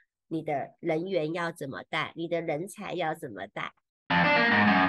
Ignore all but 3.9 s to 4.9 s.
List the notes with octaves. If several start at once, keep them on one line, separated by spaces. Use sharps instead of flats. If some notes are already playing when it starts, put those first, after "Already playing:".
F2
D4
A#3
G#2
F#2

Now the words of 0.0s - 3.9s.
你的人员要怎么带，你的人才要怎么带，